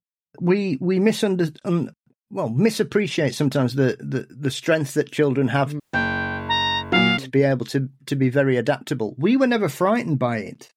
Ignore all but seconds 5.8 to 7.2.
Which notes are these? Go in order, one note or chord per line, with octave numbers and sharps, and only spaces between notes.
F#1 G5
A#5
A#2 F#3 F5